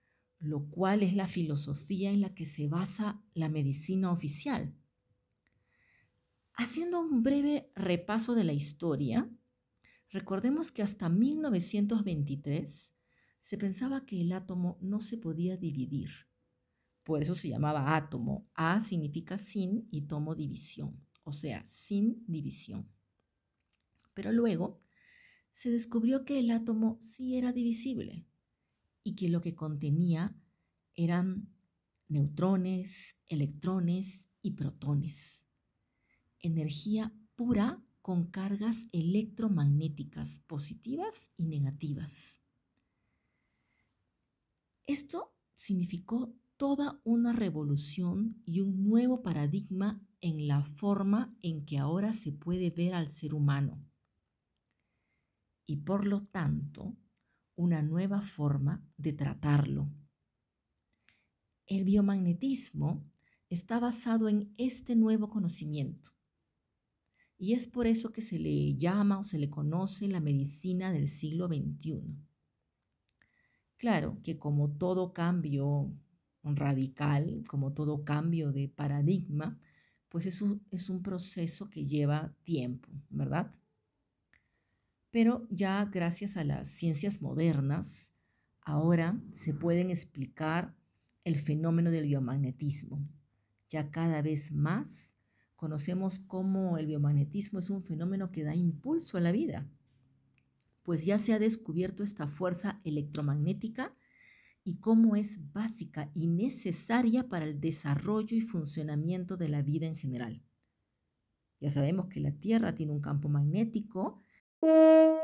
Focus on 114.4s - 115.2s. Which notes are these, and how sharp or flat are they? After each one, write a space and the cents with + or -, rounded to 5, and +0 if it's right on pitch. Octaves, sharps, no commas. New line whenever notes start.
D#4 +40